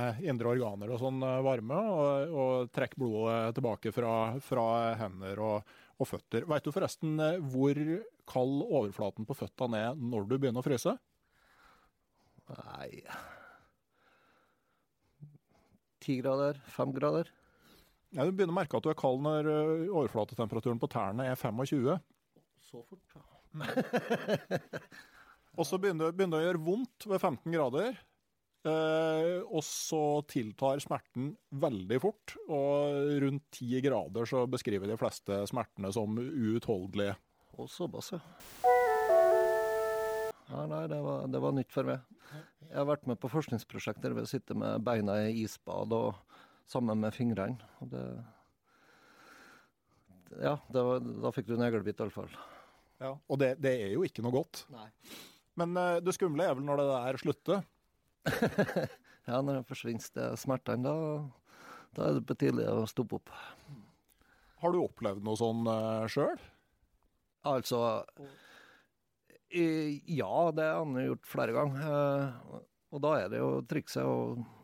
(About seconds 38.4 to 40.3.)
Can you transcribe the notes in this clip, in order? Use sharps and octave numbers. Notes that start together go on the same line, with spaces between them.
B4 F#5
A4
F#4 E5
A4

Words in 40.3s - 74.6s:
Ja nei, det var, det var nytt for meg. Jeg har vært med på forskningsprosjekter ved å sitte med beina i isbad og sammen med fingrene. Og det Ja, det var, da fikk du en eglebit iallfall. Ja. Og det, det er jo ikke noe godt. Nei. Men uh, det skumle er vel når det der slutter. Ja, når det forsvinner smertene, da, da er det på tide å stoppe opp. Har du opplevd noe sånn uh, sjøl? Altså Ja, det har han gjort flere ganger. eh, Og da er det jo trikset å